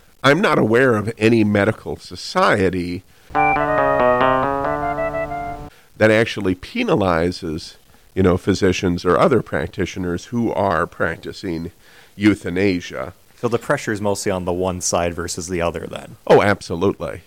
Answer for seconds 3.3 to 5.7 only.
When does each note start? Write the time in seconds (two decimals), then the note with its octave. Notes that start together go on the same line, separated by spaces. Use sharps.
3.35 D3 G5
3.56 D3 E5
3.67 D#5
3.78 C#3
4.00 B2
4.21 C3
4.43 C#3
4.64 D3 E5
4.81 F5
4.97 E5
5.13 E5
5.29 F5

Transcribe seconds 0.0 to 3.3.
I'm not aware of any medical society